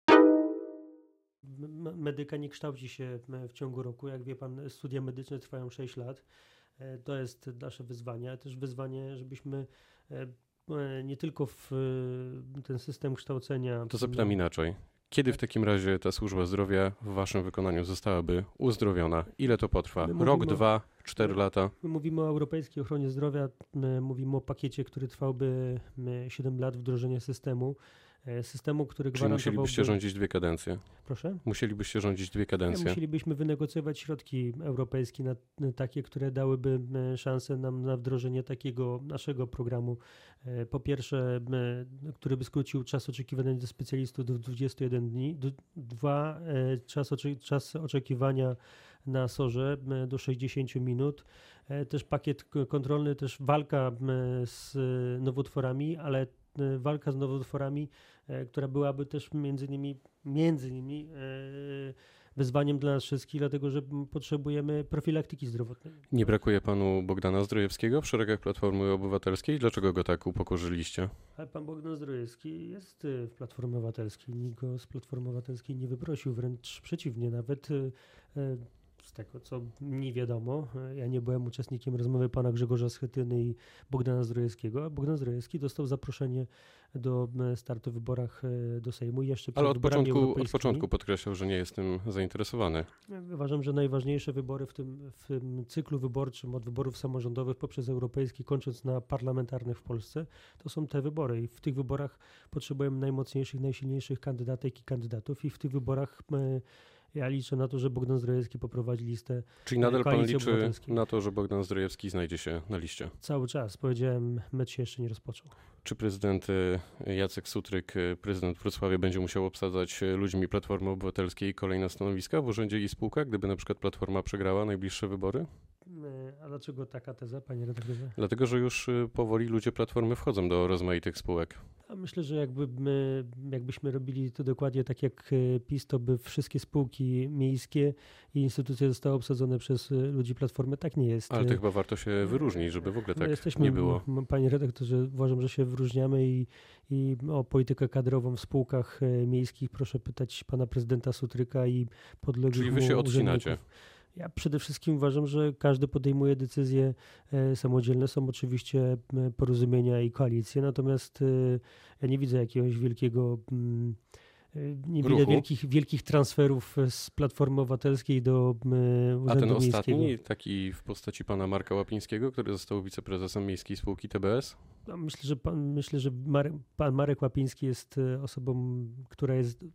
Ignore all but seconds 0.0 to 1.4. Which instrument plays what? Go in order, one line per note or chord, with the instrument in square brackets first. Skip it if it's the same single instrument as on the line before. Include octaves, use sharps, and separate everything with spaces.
[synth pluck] D#4 E4 G4 A4 B4 D#5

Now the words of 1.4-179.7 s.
medyka nie kształci się w ciągu roku. Jak wie pan, studia medyczne trwają 6 lat. E, to jest nasze wyzwanie, ale też wyzwanie, żebyśmy e, e, nie tylko w ten system kształcenia. To zapytam inaczej. Kiedy w takim razie ta służba zdrowia w waszym wykonaniu zostałaby uzdrowiona? Ile to potrwa? Rok, dwa, cztery lata? My mówimy o europejskiej ochronie zdrowia, mówimy o pakiecie, który trwałby 7 lat wdrożenia systemu. E, systemu, który Czyli musielibyście rządzić dwie kadencje? Proszę? Musielibyście rządzić dwie kadencje? Musielibyśmy wynegocjować środki europejskie na, na takie, które dałyby e, szansę nam na wdrożenie takiego naszego programu. E, po pierwsze, który by skrócił czas oczekiwania do specjalistów do 21 dni. Dwa, czas, czas oczekiwania na SORze do 60 minut. Też pakiet kontrolny, też walka z nowotworami, ale E, walka z nowotworami, e, która byłaby też między innymi, między innymi e, wyzwaniem dla nas wszystkich, dlatego że potrzebujemy profilaktyki zdrowotnej. Nie brakuje panu Bogdana Zdrojewskiego w szeregach Platformy Obywatelskiej? Dlaczego go tak upokorzyliście? Ale pan Bogdan Zdrojewski jest w Platformie Obywatelskiej. Nikt go z Platformy Obywatelskiej nie wyprosił, wręcz przeciwnie. Nawet z tego, co mi wiadomo, ja nie byłem uczestnikiem rozmowy pana Grzegorza Schetyny i Bogdana Zdrojewskiego, a Bogdan Zdrojewski dostał zaproszenie do e, startu w wyborach e, do Sejmu jeszcze Ale od początku, od początku podkreślał, że nie jest tym zainteresowany. Uważam, że najważniejsze wybory w tym, w tym cyklu wyborczym od wyborów samorządowych poprzez europejski, kończąc na parlamentarnych w Polsce, to są te wybory i w tych wyborach potrzebujemy najmocniejszych, najsilniejszych kandydatek i kandydatów i w tych wyborach my, ja liczę na to, że Bogdan Zdrojewski poprowadzi listę. Czyli nadal pan liczy na to, że Bogdan Zdrojewski znajdzie się na liście? Cały czas. Powiedziałem, mecz się jeszcze nie rozpoczął. Czy prezydent e, Jacek Sutryk, e, prezydent Wrocławia, będzie musiał obsadzać e, ludźmi Platformy Obywatelskiej kolejne stanowiska w urzędzie i spółkach, gdyby na przykład Platforma przegrała najbliższe wybory? A dlaczego taka teza, panie redaktorze? Dlatego, że już powoli ludzie Platformy wchodzą do rozmaitych spółek. A myślę, że jakby my, jakbyśmy robili to dokładnie tak jak e, PiS, to by wszystkie spółki miejskie i instytucje zostały obsadzone przez e, ludzi Platformy. Tak nie jest. Ale to chyba warto się wyróżnić, żeby w ogóle tak jesteśmy, nie było. Panie redaktorze, uważam, że się wyróżniamy i, i o politykę kadrową w spółkach miejskich proszę pytać pana prezydenta Sutryka i podległych Czyli wy się odcinacie. Ja przede wszystkim uważam, że każdy podejmuje decyzje e, samodzielne. Są oczywiście porozumienia i koalicje, natomiast e, ja nie widzę jakiegoś wielkiego. E, nie widzę wielkich, wielkich transferów z Platformy Obywatelskiej do Urzędu A ten Miejskiego. ostatni, taki w postaci pana Marka Łapińskiego, który został wiceprezesem Miejskiej Spółki TBS? No, myślę, że pan, myślę, że Marek, pan Marek Łapiński jest e, osobą, która jest